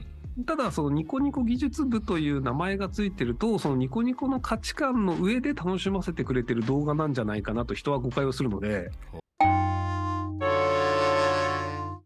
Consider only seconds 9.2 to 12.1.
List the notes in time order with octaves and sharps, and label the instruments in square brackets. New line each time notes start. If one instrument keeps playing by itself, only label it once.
[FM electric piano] F#2 D#4 [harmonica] F4 [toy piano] G5
[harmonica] D3 F4 [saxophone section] F#3 A4 C#5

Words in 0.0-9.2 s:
うん。ただ、そのニコニコ技術部という名前がついてると、そのニコニコの価値観の上で楽しませてくれてる動画なんじゃないかなと人は誤解をするので、